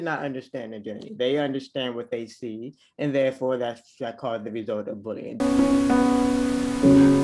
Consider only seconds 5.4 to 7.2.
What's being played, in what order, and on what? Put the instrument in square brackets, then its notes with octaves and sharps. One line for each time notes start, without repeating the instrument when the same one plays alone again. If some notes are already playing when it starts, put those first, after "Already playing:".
Already playing: [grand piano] B3 C#4
C#4
B3
[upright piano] C#3 F#3 C#4